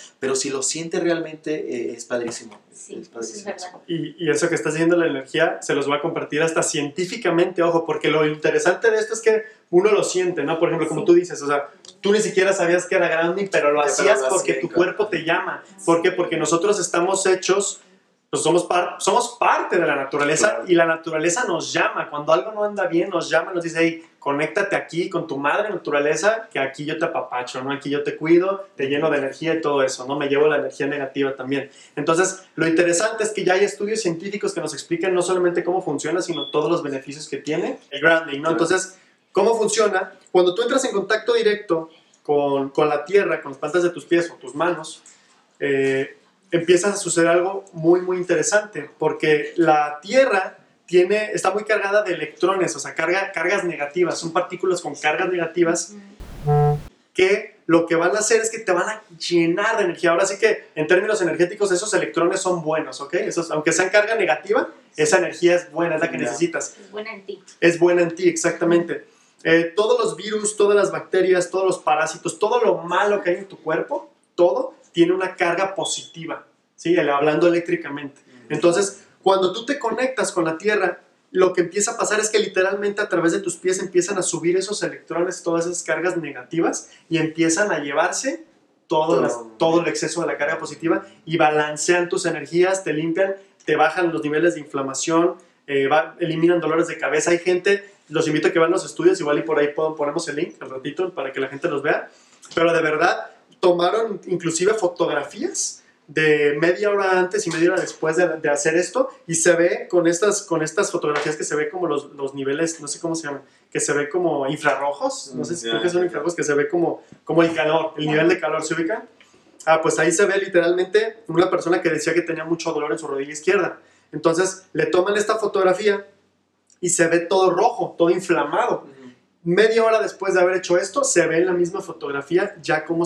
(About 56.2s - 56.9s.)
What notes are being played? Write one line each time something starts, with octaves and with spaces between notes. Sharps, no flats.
D3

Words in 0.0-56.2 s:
Pero si lo siente realmente, eh, es padrísimo. Sí, es es. Y, y eso que está haciendo la energía se los va a compartir hasta científicamente, ojo, porque lo interesante de esto es que uno lo siente, ¿no? Por ejemplo, como tú dices, o sea, tú ni siquiera sabías que era grounding, pero lo hacías porque tu cuerpo te llama. ¿Por qué? Porque nosotros estamos hechos, pues somos, par- somos parte de la naturaleza Claro. y la naturaleza nos llama. Cuando algo no anda bien, nos llama, nos dice, hey, conéctate aquí con tu madre naturaleza, que aquí yo te apapacho, ¿no? Aquí yo te cuido, te lleno de energía y todo eso, ¿no? Me llevo la energía negativa también. Entonces, lo interesante es que ya hay estudios científicos que nos explican no solamente cómo funciona, sino todos los beneficios que tiene el grounding, ¿no? Entonces, ¿cómo funciona? Cuando tú entras en contacto directo con, con la tierra, con las plantas de tus pies o tus manos, eh, empieza a suceder algo muy, muy interesante, porque la tierra tiene, está muy cargada de electrones, o sea, carga, cargas negativas, son partículas con cargas negativas